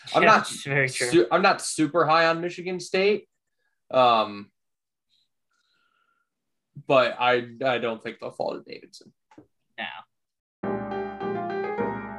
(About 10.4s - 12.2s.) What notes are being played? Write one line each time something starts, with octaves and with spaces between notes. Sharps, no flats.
C2 A#2 G#3 D4 G4
G4
A#2 F3 G#3 G4
F4
G4
G#4
C2 A#2 G#3 A#4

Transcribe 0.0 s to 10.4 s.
I'm yeah, not very true. Su- I'm not super high on Michigan State, um, but I I don't think they'll fall to Davidson. now.